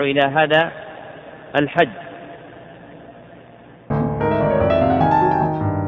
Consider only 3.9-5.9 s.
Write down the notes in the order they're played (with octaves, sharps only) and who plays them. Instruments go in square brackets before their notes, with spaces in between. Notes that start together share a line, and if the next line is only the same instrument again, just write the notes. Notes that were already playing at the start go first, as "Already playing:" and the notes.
Already playing: [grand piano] A1 D2
D2
G#2 A#4
E5
G#1 D5
C#5
F2 D5
E5
C3 F5
F#5
D#3 G#5
A5
F#3 G#5
G5
D#3
G2